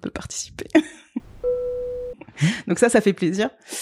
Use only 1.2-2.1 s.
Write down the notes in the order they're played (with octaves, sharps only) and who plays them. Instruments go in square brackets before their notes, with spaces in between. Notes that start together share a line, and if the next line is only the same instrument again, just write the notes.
[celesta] B4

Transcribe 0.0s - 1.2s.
peu participé.